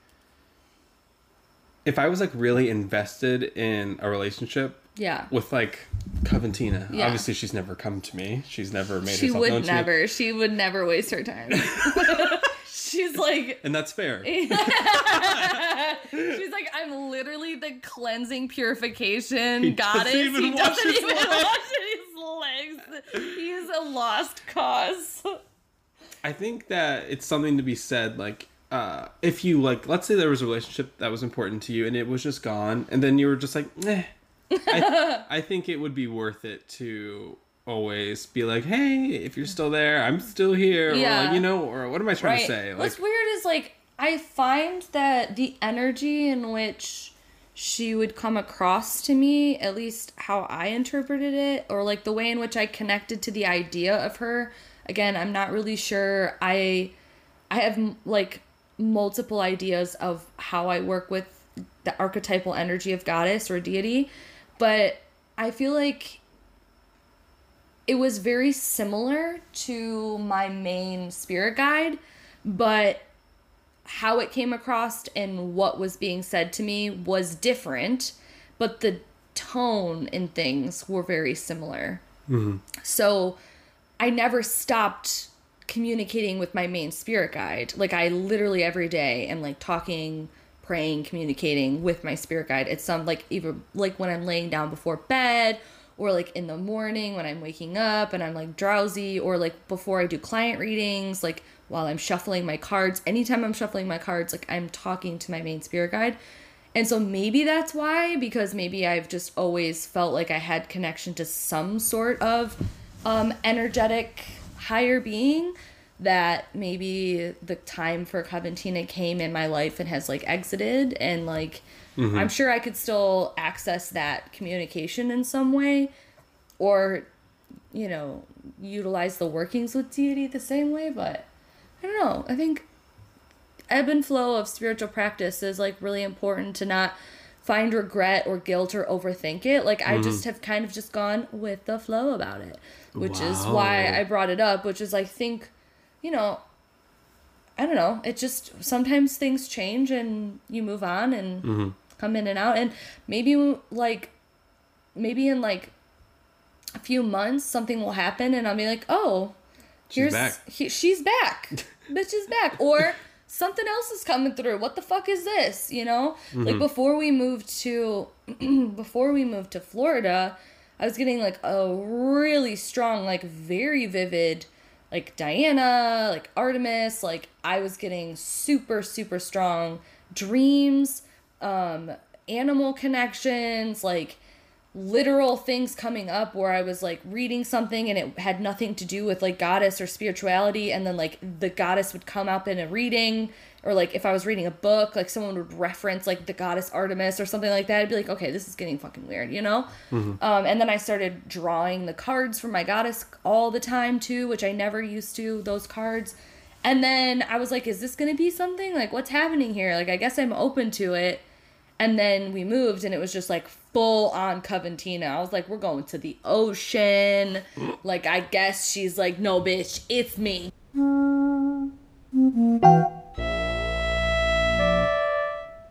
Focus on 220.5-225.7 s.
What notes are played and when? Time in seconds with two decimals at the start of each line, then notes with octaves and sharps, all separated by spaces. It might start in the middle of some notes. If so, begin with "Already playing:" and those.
220.75 C#4
222.13 C4
222.34 A#3
222.63 E3 F#4 F5 G5
223.18 A#1 E5
224.59 D5